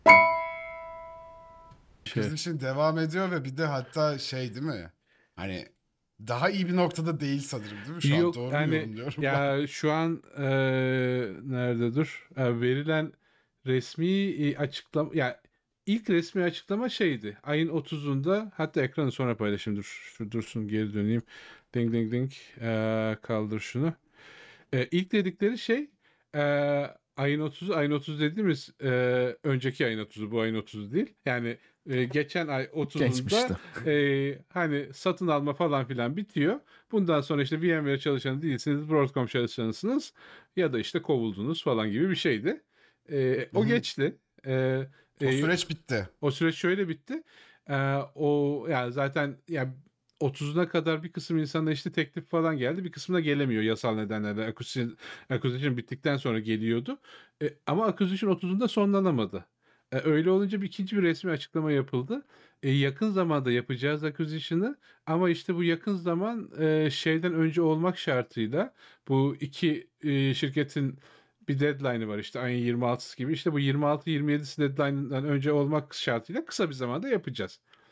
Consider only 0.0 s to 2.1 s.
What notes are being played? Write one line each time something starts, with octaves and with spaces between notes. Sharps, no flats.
E5 B5 C7 C#7